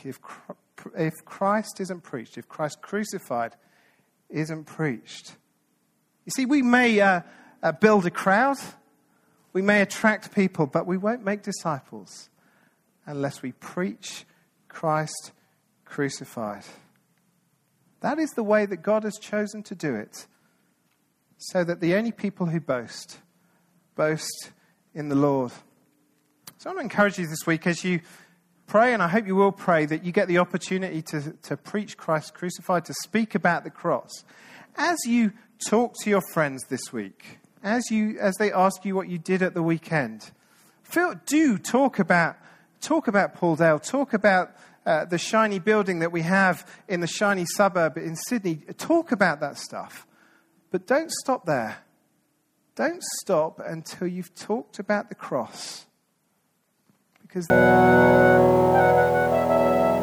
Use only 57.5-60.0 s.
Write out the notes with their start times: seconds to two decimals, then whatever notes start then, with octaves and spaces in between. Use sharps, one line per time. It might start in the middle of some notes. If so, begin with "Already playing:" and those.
Already playing: E2 B2 F#3 F#5
58.74 G5
58.78 F#5
58.97 F#5
59.13 F#5
59.31 E5
59.49 E5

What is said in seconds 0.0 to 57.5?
if, if Christ isn't preached, if Christ crucified isn't preached. You see, we may uh, uh, build a crowd, we may attract people, but we won't make disciples unless we preach Christ crucified. That is the way that God has chosen to do it, so that the only people who boast, boast in the Lord. So I want to encourage you this week as you pray, and I hope you will pray, that you get the opportunity to, to preach Christ crucified, to speak about the cross. As you talk to your friends this week, as, you, as they ask you what you did at the weekend, feel, do talk about, talk about Paul Dale, talk about uh, the shiny building that we have in the shiny suburb in Sydney. Talk about that stuff. But don't stop there. Don't stop until you've talked about the cross. Because